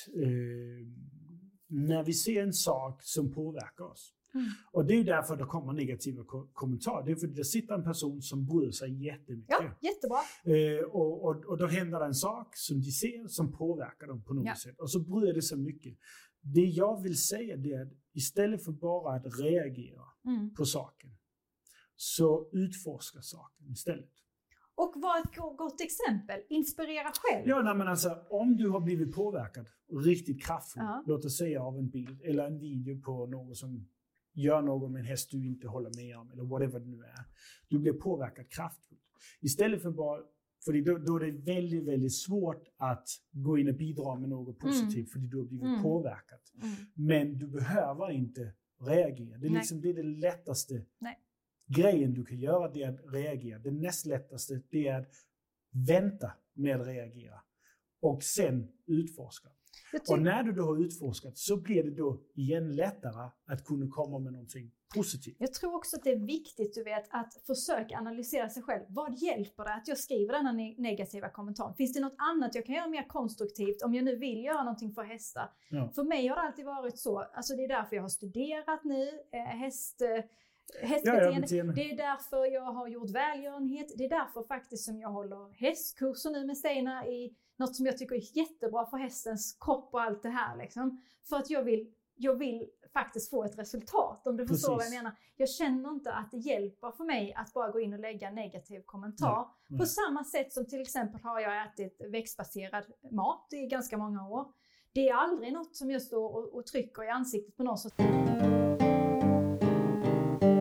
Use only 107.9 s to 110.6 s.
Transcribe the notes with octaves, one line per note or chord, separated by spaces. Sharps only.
F2 C3 D#3 G#3
C4
A#3
G2 D3
F2 D3 C4
G2 D3
D2 C3 D#3 G#3
D2 C3 D#3
D3 G3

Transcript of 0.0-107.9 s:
eh, när vi ser en sak som påverkar oss. Mm. Och det är därför det kommer negativa ko- kommentarer. Det är för att det sitter en person som bryr sig jättemycket. ja, jättebra. Eh, och, och, och då händer det en sak som de ser som påverkar dem på något Ja. sätt. Och så bryr det sig mycket. Det jag vill säga det är att istället för bara att reagera Mm. på saken, så utforska saken istället. Och var ett go- gott exempel. Inspirera själv. Ja, nej, men alltså om du har blivit påverkad riktigt kraftfullt, Ja. låt oss säga av en bild eller en video på något som gör något med en häst du inte håller med om eller whatever det nu är. Du blir påverkad kraftfullt. Istället för bara, för då, då är det väldigt, väldigt svårt att gå in och bidra med något positivt för du har blivit Mm. påverkad. Mm. Men du behöver inte reagera. Det är, Nej. liksom, det, är det lättaste Nej. grejen du kan göra, det är att reagera. Det näst lättaste det är att vänta med att reagera och sen utforska. Och tycker- när du då har utforskat så blir det då igen lättare att kunna komma med någonting positivt. Jag tror också att det är viktigt, du vet, att försöka analysera sig själv. Vad hjälper det att jag skriver denna ne- negativa kommentar? Finns det något annat jag kan göra mer konstruktivt om jag nu vill göra någonting för hästar? Ja. För mig har det alltid varit så, alltså det är därför jag har studerat nu, eh, häst, eh, hästbeteende. Ja, ja, det är därför jag har gjort välgörenhet. Det är därför faktiskt som jag håller hästkurser nu med Steinar i något som jag tycker är jättebra för hästens kropp och allt det här. Liksom. För att jag vill, jag vill faktiskt få ett resultat, om du Precis. förstår vad jag menar. Jag känner inte att det hjälper för mig att bara gå in och lägga en negativ kommentar. Nej, nej. På samma sätt som till exempel har jag ätit växtbaserad mat i ganska många år. Det är aldrig något som jag står och, och trycker i ansiktet på någon som